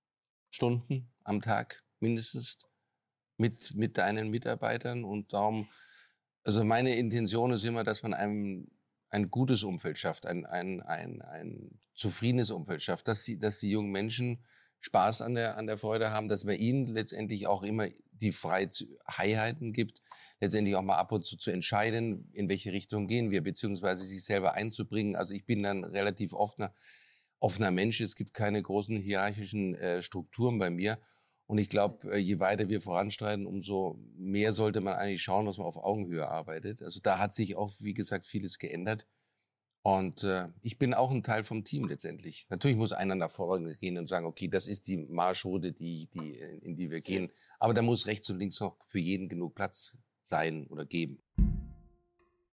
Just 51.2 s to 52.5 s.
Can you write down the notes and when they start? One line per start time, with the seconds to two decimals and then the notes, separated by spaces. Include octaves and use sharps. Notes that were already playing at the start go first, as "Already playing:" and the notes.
51.38 F4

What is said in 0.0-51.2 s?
Stunden am Tag mindestens mit mit deinen Mitarbeitern und darum, also meine Intention ist immer, dass man einem ein gutes Umfeld schafft, ein, ein, ein, ein zufriedenes Umfeld schafft, dass die, dass die jungen Menschen Spaß an der, an der Freude haben, dass man ihnen letztendlich auch immer die Freiheiten gibt, letztendlich auch mal ab und zu zu entscheiden, in welche Richtung gehen wir, beziehungsweise sich selber einzubringen. Also ich bin dann relativ offener, offener Mensch. Es gibt keine großen hierarchischen äh, Strukturen bei mir. Und ich glaube, äh, je weiter wir voranstreiten, umso mehr sollte man eigentlich schauen, dass man auf Augenhöhe arbeitet. Also da hat sich auch, wie gesagt, vieles geändert. Und äh, ich bin auch ein Teil vom Team letztendlich. Natürlich muss einer nach vorne gehen und sagen, okay, das ist die Marschroute, die, die, in die wir gehen. Aber da muss rechts und links noch für jeden genug Platz sein oder geben.